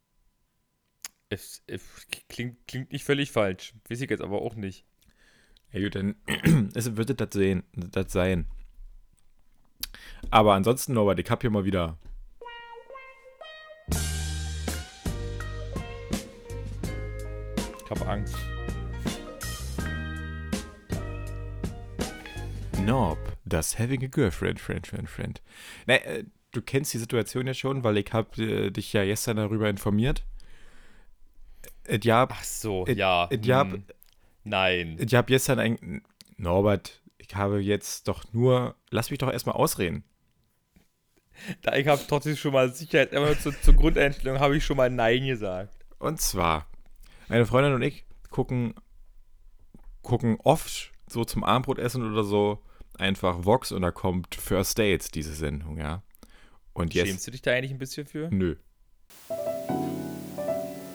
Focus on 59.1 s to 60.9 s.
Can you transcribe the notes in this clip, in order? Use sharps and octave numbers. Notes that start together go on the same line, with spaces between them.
E5
D5
E5
F#2 D3 F#3 B3 E4 F#5
D5
E5